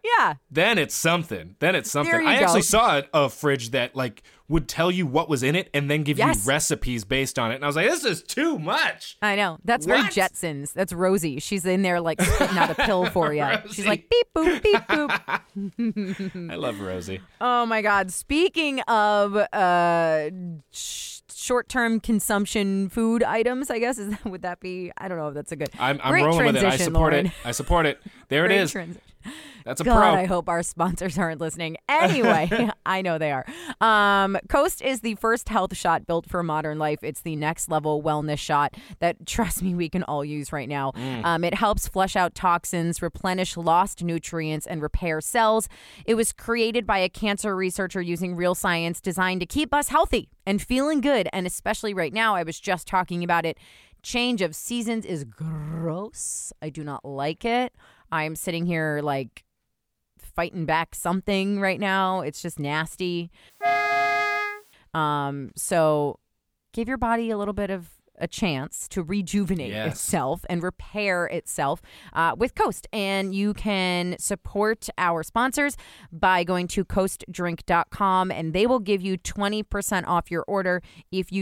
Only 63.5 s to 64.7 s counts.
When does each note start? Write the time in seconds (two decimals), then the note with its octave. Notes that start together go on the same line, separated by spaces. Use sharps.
63.62 G#4 F5
63.88 F5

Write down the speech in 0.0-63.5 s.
yeah, then it's something. Then it's something. I actually saw a, a fridge that like would tell you what was in it and then give Yes. you recipes based on it. And I was like, this is too much. I know. That's very What? Jetsons. That's Rosie. She's in there like spitting out a pill for you. She's like beep boop beep boop. I love Rosie. Oh my God. Speaking of uh, sh- short-term consumption food items, I guess is that, would that be? I don't know if that's a good. I'm, I'm rolling with it. I support Loren. it. I support it. There it is. That's a God, pro. I hope our sponsors aren't listening. Anyway, I know they are. Um, Coast is the first health shot built for modern life. It's the next level wellness shot that, trust me, we can all use right now. Um, it helps flush out toxins, replenish lost nutrients, and repair cells. It was created by a cancer researcher using real science designed to keep us healthy and feeling good. And especially right now, I was just talking about it. Change of seasons is gross. I do not like it. I'm sitting here like fighting back something right now. It's just nasty.